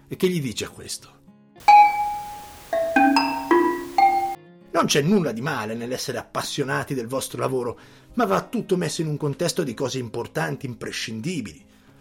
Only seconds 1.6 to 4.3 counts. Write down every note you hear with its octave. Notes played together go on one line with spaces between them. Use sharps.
G#5
E5
C#4
A#5
F4
G5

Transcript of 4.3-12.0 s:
Non c'è nulla di male nell'essere appassionati del vostro lavoro, ma va tutto messo in un contesto di cose importanti, imprescindibili.